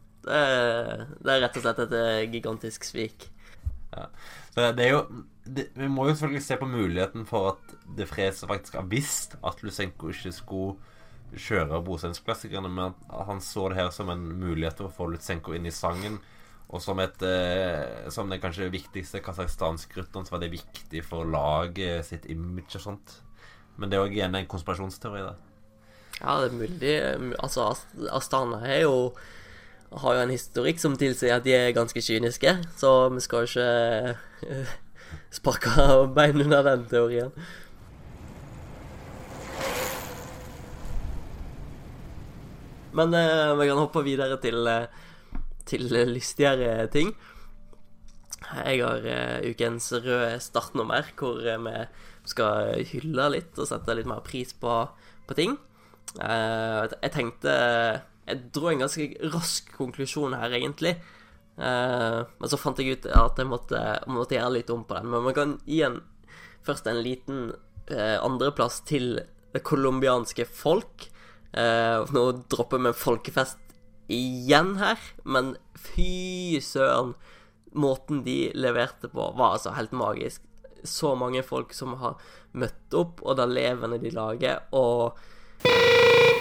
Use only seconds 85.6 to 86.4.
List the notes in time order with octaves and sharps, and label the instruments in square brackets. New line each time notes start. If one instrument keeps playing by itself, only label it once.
[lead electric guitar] A#4 B4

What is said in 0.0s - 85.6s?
Det er, det er rett og slett et eh, gigantisk svik. Så det er jo det, Vi må jo selvfølgelig se på muligheten for at De Frese faktisk har visst at Lusenko ikke skulle kjøre Brosteinsklassikerne, men han så det her som en mulighet til å få Lutsenko inn i sangen. Og som, et, eh, som den kanskje viktigste kasakhstanske rytteren så var det viktig for laget sitt image og sånt. Men det er òg igjen en konspirasjonsteori, da. Ja, det er mulig. Altså, Astana er jo har jo en historikk som tilsier at de er ganske kyniske, så vi skal jo ikke eh, sparke bein under den teorien. Men uh, vi kan hoppe videre til, uh, til lystigere ting. Jeg har uh, ukens røde startnummer, hvor vi skal hylle litt og sette litt mer pris på, på ting. Jeg tenkte Jeg dro en ganske rask konklusjon her, egentlig. Men så fant jeg ut at jeg måtte, måtte gjøre litt om på den. Men man kan gi en først en liten andreplass til det colombianske folk. Eh, nå dropper vi folkefest igjen her, men fy søren. Måten de leverte på, var altså helt magisk. Så mange folk som har møtt opp, og det levende de lager. Og